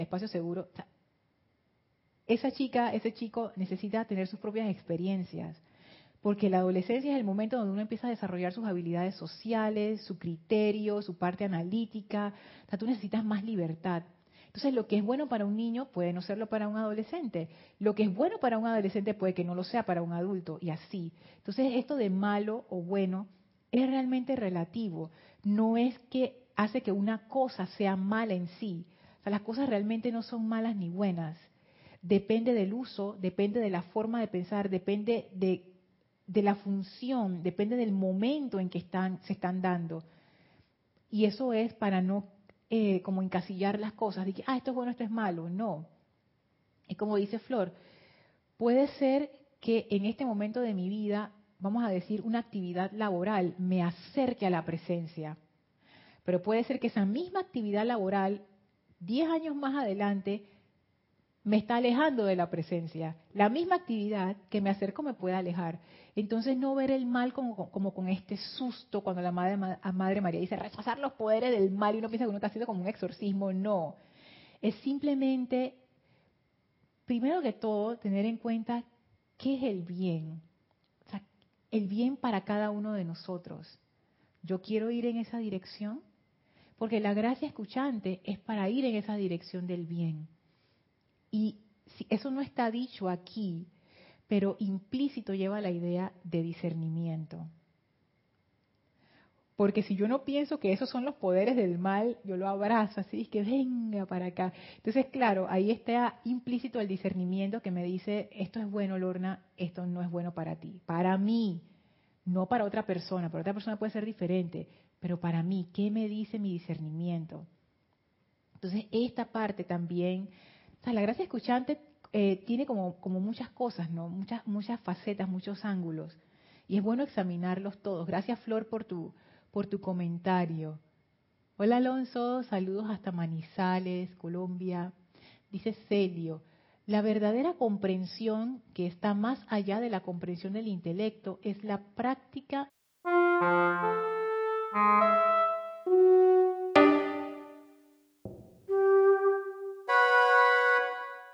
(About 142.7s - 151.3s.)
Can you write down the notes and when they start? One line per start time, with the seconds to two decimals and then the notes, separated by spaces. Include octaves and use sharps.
143.06 F4
143.41 F3
143.83 A4
144.74 G#3
145.01 E5
145.87 F#4
146.76 D4 G4 D#5
148.68 G4
149.88 B4 C#5 F#5 B5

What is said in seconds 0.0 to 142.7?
espacio seguro. esa chica, ese chico necesita tener sus propias experiencias. Porque la adolescencia es el momento donde uno empieza a desarrollar sus habilidades sociales, su criterio, su parte analítica. O sea, tú necesitas más libertad. Entonces, lo que es bueno para un niño puede no serlo para un adolescente. Lo que es bueno para un adolescente puede que no lo sea para un adulto y así. Entonces, esto de malo o bueno es realmente relativo. No es que hace que una cosa sea mala en sí. O sea, las cosas realmente no son malas ni buenas. Depende del uso, depende de la forma de pensar, depende de, la función, depende del momento en que están, se están dando. Y eso es para no eh, como encasillar las cosas, de que, ah, esto es bueno, esto es malo. No. Es como dice Flor, puede ser que en este momento de mi vida, vamos a decir, una actividad laboral me acerque a la presencia. Pero puede ser que esa misma actividad laboral, 10 años más adelante, me está alejando de la presencia. La misma actividad que me acerco me puede alejar. Entonces no ver el mal como, con este susto cuando la madre, madre María dice rechazar los poderes del mal y uno piensa que uno está haciendo como un exorcismo. No. Es simplemente, primero que todo, tener en cuenta qué es el bien. El bien para cada uno de nosotros. Yo quiero ir en esa dirección porque la gracia escuchante es para ir en esa dirección del bien. Y eso no está dicho aquí, pero implícito lleva la idea de discernimiento. Porque si yo no pienso que esos son los poderes del mal, yo lo abrazo así, es que venga para acá. Entonces, claro, ahí está implícito el discernimiento que me dice, esto es bueno, Lorna, esto no es bueno para ti. Para mí, no para otra persona, para otra persona puede ser diferente, pero para mí, ¿qué me dice mi discernimiento? Entonces, esta parte también, o sea, la gracia escuchante eh, tiene como, como muchas cosas, ¿no? Muchas, muchas facetas, muchos ángulos. Y es bueno examinarlos todos. Gracias, Flor, por tu, por tu comentario. Hola, Alonso. Saludos hasta Manizales, Colombia. Dice Celio, la verdadera comprensión que está más allá de la comprensión del intelecto es la práctica